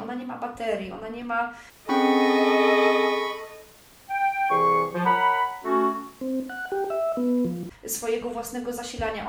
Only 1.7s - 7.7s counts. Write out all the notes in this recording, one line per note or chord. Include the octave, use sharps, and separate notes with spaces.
C4 C#4 G#4 A4 D#5 G5 B5 C#6
G5
C2 E3 G#4 C#6
F3
A#4 C#5 F#5 B5
A3 C#4 F#4
C4
F#5
G4
E5
B3
F3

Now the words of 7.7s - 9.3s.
swojego własnego zasilania.